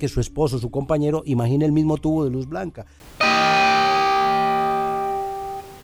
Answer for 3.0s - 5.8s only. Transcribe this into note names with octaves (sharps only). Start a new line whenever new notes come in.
G4 D#5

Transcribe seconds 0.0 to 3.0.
que su esposo, su compañero, imagine el mismo tubo de luz blanca.